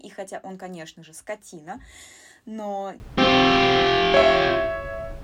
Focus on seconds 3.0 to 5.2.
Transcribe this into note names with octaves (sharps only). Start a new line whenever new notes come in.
C4 F4 G4
C#5 E5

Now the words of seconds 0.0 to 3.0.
и хотя он, конечно же, скотина, но